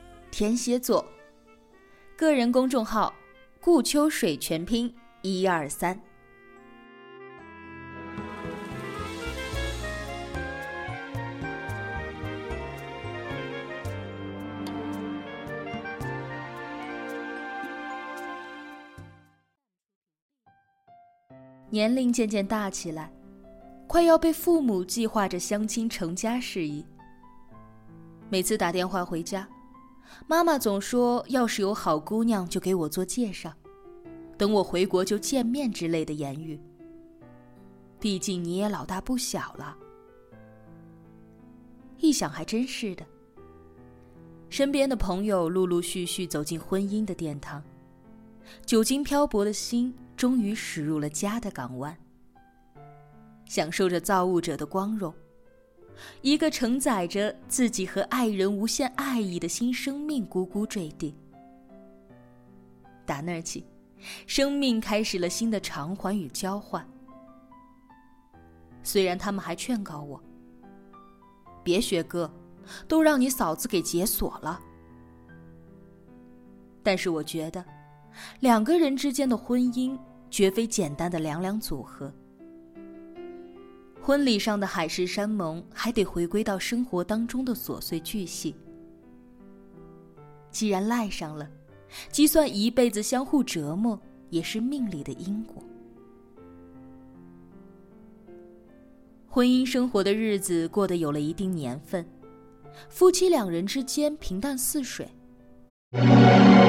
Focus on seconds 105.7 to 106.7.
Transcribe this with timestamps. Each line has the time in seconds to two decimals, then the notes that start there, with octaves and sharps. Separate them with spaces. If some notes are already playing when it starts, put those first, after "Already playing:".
105.91 B2 G3 A#3 C#4 F#5
106.23 C6